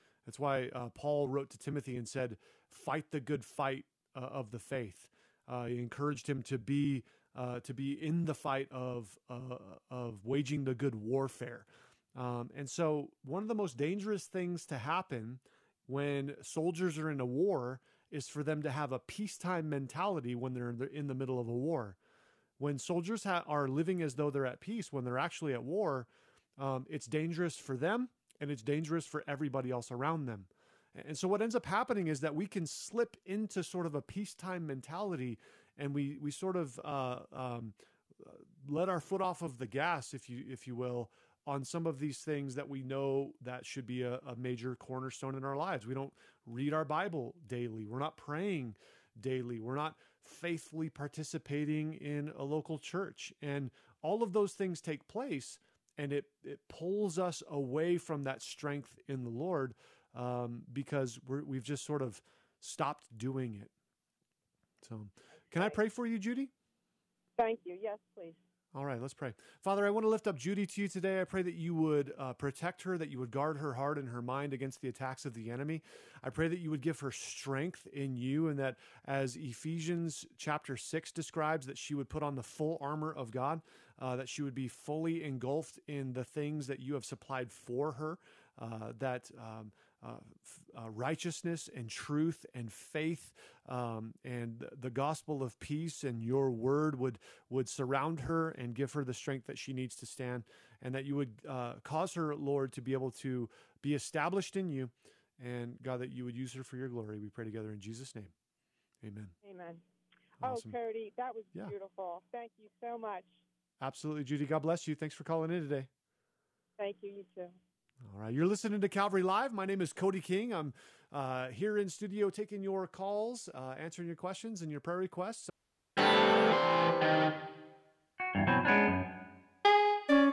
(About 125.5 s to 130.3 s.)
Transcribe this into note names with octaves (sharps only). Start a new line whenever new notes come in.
G2 C3 G3 A3 B3
E3 C6
D#3
F#4
E2 G2
B2 E3 F#3 C4
G#3 B3 C#4 D4
F#2
G#4
C#4 D5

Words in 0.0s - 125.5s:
That's why uh, Paul wrote to Timothy and said, "Fight the good fight uh, of the faith." Uh, he encouraged him to be uh, to be in the fight of uh, of waging the good warfare. Um, and so, one of the most dangerous things to happen when soldiers are in a war is for them to have a peacetime mentality when they're in the, middle of a war. When soldiers ha- are living as though they're at peace when they're actually at war, um, it's dangerous for them and it's dangerous for everybody else around them. And so what ends up happening is that we can slip into sort of a peacetime mentality, and we we sort of uh, um, let our foot off of the gas, if you if you will, on some of these things that we know that should be a, a major cornerstone in our lives. We don't read our Bible daily. We're not praying daily. We're not faithfully participating in a local church, and all of those things take place and it it pulls us away from that strength in the Lord um, because we're, we've just sort of stopped doing it. So, can I pray for you, Judy? Thank you. Yes, please. All right, let's pray. Father, I want to lift up Judy to you today. I pray that you would uh, protect her, that you would guard her heart and her mind against the attacks of the enemy. I pray that you would give her strength in you, and that as Ephesians chapter 6 describes, that she would put on the full armor of God, uh, that she would be fully engulfed in the things that you have supplied for her, uh, that um, uh, uh, righteousness and truth and faith um, and the gospel of peace and your word would would surround her and give her the strength that she needs to stand, and that you would uh, cause her, Lord, to be able to be established in you, and God, that you would use her for your glory. We pray together in Jesus' name, Amen. Amen. Awesome. Oh, Cody, that was Yeah. beautiful. Thank you so much. Absolutely, Judy. God bless you. Thanks for calling in today. Thank you. You too. All right, you're listening to Calvary Live. My name is Cody King. I'm uh, here in studio taking your calls, uh, answering your questions and your prayer requests.